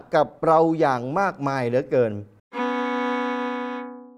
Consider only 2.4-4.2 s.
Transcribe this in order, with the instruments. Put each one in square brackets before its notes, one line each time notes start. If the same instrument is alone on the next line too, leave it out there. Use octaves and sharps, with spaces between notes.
[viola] B3 C#4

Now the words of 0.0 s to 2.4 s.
กับเราอย่างมากมายเหลือเกิน